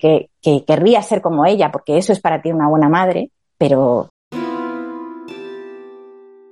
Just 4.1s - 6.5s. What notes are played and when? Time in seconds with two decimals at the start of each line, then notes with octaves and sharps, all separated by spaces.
4.32 B3 C4 E4 F4
5.28 G4 A5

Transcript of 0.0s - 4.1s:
que, querrías ser como ella, porque eso es para ti una buena madre, pero